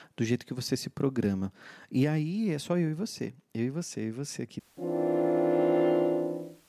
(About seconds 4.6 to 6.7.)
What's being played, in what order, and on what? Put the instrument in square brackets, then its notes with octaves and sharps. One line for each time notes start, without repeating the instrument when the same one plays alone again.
[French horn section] D#3 E3 C4 D4 F4